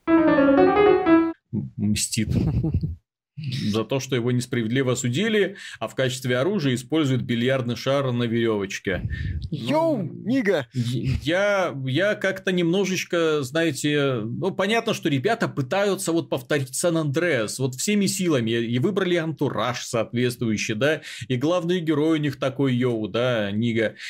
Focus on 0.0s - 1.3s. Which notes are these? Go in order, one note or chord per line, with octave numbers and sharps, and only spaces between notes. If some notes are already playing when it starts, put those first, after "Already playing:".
E4
D#4
D4
C#4
C#4
F#4
G4
G#4
F#4
E4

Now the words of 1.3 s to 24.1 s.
мстит за то, что его несправедливо осудили, а в качестве оружия используют бильярдный шар на веревочке. Йоу, ну, Нига! Я, я как-то немножечко, знаете, ну, понятно, что ребята пытаются вот повторить Сан-Андреас вот всеми силами, и выбрали антураж соответствующий, да, и главный герой у них такой йоу, да, Нига,